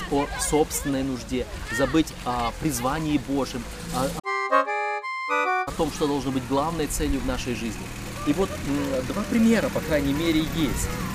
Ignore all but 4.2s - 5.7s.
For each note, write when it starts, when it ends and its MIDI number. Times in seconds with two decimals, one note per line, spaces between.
4.26 4.46 67
4.26 4.46 84
4.51 4.60 61
4.51 4.60 72
4.51 4.60 73
4.51 4.60 75
4.66 4.98 68
4.66 4.98 74
5.03 5.29 84
5.30 5.44 62
5.30 5.44 71
5.30 5.44 86
5.30 5.44 87
5.45 5.62 66
5.45 5.62 86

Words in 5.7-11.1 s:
о том, что должно быть главной целью в нашей жизни. И вот два примера, по крайней мере, есть